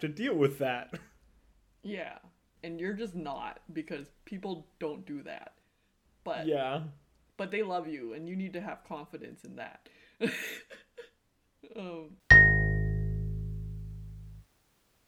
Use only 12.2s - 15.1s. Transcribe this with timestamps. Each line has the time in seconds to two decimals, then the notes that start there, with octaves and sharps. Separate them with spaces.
12.31 G#1 A#6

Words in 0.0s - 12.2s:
to deal with that. Yeah. And you're just not because people don't do that. But yeah. but they love you and you need to have confidence in that. um,